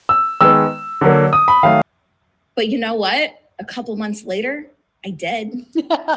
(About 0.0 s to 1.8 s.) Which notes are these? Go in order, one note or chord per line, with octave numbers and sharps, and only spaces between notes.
E6
D#3 G#3 B3 E6
D3 F#3 A#3
D#6
B5
D#3 F#3 A3 F5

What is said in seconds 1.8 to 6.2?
But you know what? A couple months later, I did.